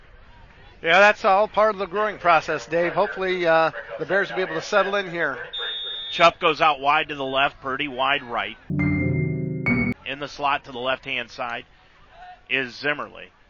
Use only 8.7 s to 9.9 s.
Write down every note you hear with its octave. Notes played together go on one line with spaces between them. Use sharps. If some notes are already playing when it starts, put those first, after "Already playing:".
Already playing: F#2 D3 A3
C7
C3 D#3 F#3
A#2 G3 B3 C#7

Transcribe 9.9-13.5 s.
In the slot to the left hand side is Zimmerly.